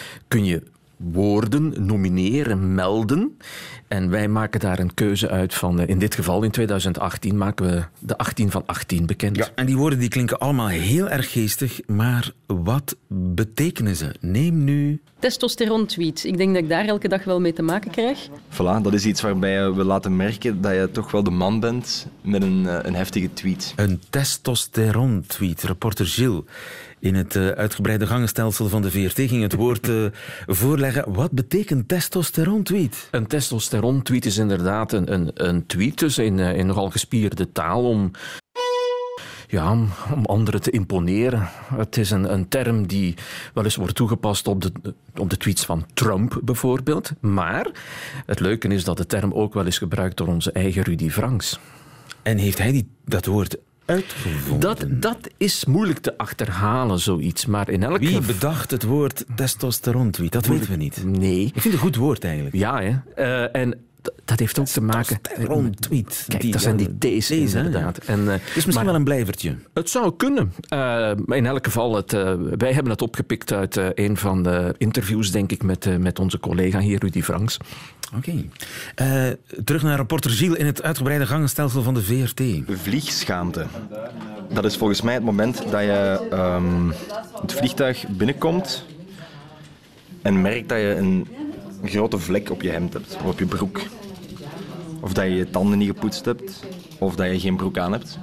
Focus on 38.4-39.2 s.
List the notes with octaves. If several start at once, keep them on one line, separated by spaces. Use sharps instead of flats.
B4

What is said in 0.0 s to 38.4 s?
kun je woorden nomineren, melden. En wij maken daar een keuze uit van, eh, in dit geval in 2018 maken we de 18 van 18 bekend. Ja, en die woorden die klinken allemaal heel erg geestig, maar wat betekenen ze? Neem nu... Testosteron-tweet. Ik denk dat ik daar elke dag wel mee te maken krijg. Voilà, dat is iets waarbij we laten merken dat je toch wel de man bent met een, eh, een heftige tweet. Een testosteron-tweet. Reporter Gilles in het eh, uitgebreide gangenstelsel van de VRT ging het woord eh, voorleggen. Wat betekent testosteron-tweet? Een testosteron-tweet is inderdaad een, een, een tweet dus in, eh, in nogal gespierde taal om,